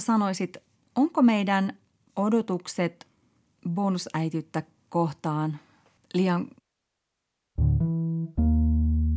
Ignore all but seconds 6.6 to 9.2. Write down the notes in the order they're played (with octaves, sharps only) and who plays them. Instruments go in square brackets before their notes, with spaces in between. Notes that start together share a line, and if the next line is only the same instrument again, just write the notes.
[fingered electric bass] D2 A2 D3
E3
D#2 A#3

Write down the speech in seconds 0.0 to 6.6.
sanoisit, onko meidän odotukset bonusäityyttä kohtaan liian